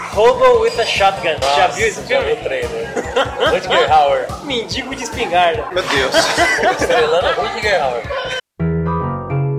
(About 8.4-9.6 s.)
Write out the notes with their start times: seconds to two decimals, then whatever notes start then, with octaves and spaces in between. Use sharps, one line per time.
8.59 E2 E3 A#4 A6 B6
8.85 B4 C5 B5 D6 D#6
9.00 F#1 A#3 A#5
9.30 C#3 E4 F5 A5 D7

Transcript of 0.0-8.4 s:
Hobo with a Shotgun. já viu esse Já filme? vi o trailer. Rutger Hauer. Mendigo de espingarda. Meu Deus. Estrelando a Rutger Hauer.